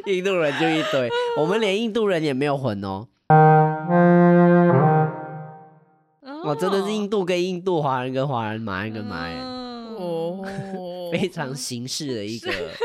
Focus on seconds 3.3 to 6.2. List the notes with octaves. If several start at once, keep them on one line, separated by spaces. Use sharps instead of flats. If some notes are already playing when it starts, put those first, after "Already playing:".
Already playing: D#3
F3
C3
D#3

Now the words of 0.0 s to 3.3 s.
印度人就一堆， 我们连印度人也没有混哦。